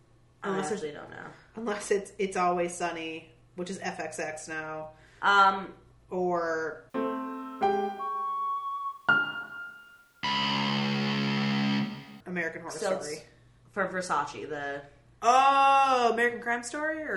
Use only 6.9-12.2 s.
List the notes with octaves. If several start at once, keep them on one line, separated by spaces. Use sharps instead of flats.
A3 C4
G#3 G4 G5
C#6
F6
C#2 B5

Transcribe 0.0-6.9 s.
Unless I actually don't know. unless it's It's Always Sunny, which is FXX now, Um, or